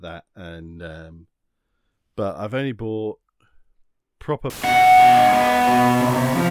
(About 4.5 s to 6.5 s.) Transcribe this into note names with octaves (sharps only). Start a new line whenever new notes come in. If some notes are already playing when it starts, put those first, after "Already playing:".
B2 F#5
G#3
B3
B2
C3
F3